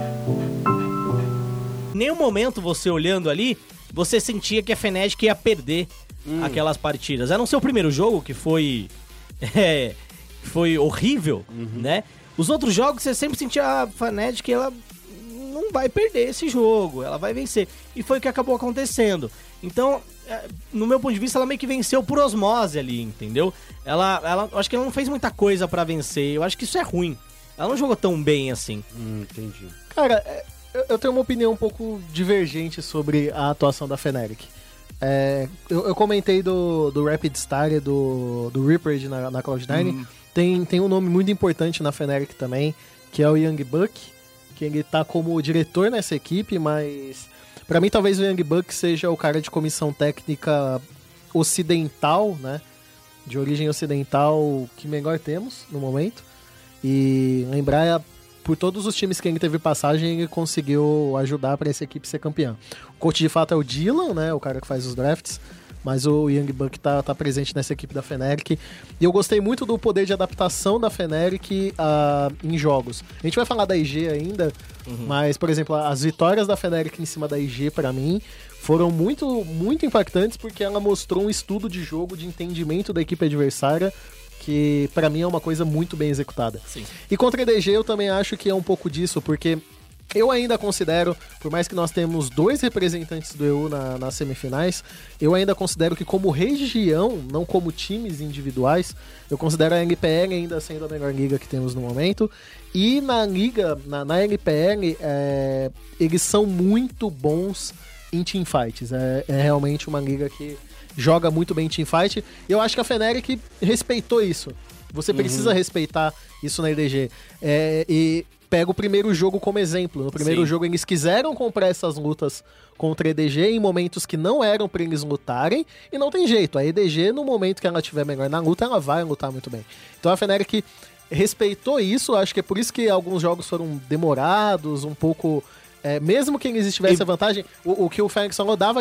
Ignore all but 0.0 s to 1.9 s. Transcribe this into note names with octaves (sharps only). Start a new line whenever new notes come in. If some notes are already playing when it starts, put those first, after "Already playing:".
Already playing: B2 A3 D5 F#5
C3 E3 A3
D3 G3 C6 E6
B2 G3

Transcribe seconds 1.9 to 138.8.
nenhum momento você olhando ali, você sentia que a Fnatic ia perder aquelas partidas. A não ser o primeiro jogo, que foi. é, foi horrível, né? Os outros jogos você sempre sentia a Fnatic, ela não vai perder esse jogo, ela vai vencer. E foi o que acabou acontecendo. Então, é, no meu ponto de vista, ela meio que venceu por osmose ali, entendeu? Ela, ela eu acho que ela não fez muita coisa pra vencer. Eu acho que isso é ruim. Ela não jogou tão bem assim. Hum, entendi. Cara, é, eu, tenho uma opinião um pouco divergente sobre a atuação da Fnatic. É, eu, eu comentei do, do Rapid Star e do, do Reaper na, na Cloud9. Tem, tem um nome muito importante na Fnatic também, que é o Young Buck, que ele tá como diretor nessa equipe, mas pra mim talvez o Young Buck seja o cara de comissão técnica ocidental, né? De origem ocidental que melhor temos no momento. E lembrar, por todos os times que ele teve passagem, ele conseguiu ajudar para essa equipe ser campeã. O coach de fato é o Dylan, né? O cara que faz os drafts. Mas o Young Buck tá, tá presente nessa equipe da Fnatic. E eu gostei muito do poder de adaptação da Fnatic ah, em jogos. A gente vai falar da IG ainda, mas, por exemplo, as vitórias da Fnatic em cima da IG, para mim, foram muito, muito impactantes porque ela mostrou um estudo de jogo, de entendimento da equipe adversária, que para mim é uma coisa muito bem executada. Sim. E contra a EDG eu também acho que é um pouco disso, porque eu ainda considero, por mais que nós temos dois representantes do EU na, nas semifinais, eu ainda considero que como região, não como times individuais, eu considero a LPL ainda sendo a melhor liga que temos no momento. E na liga, na, na LPL, é, eles são muito bons em teamfights. É, é realmente uma liga que joga muito bem em teamfight. E eu acho que a Fnatic respeitou isso. Você precisa respeitar isso na EDG. É, e pega o primeiro jogo como exemplo. No primeiro Sim. jogo eles quiseram comprar essas lutas contra a EDG em momentos que não eram pra eles lutarem. E não tem jeito. A EDG, no momento que ela tiver melhor na luta, ela vai lutar muito bem. Então a Fnatic respeitou isso. Acho que é por isso que alguns jogos foram demorados, um pouco. É, mesmo que eles tivessem E- a vantagem, o, o que o Félix falou dava